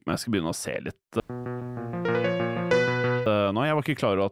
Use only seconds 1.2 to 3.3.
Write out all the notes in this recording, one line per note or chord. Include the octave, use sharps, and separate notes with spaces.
B2
B2
B2
A#2
F3
A#2 A#4
B4
F3 C#5
A#2
F3
B2 B4
B2
B2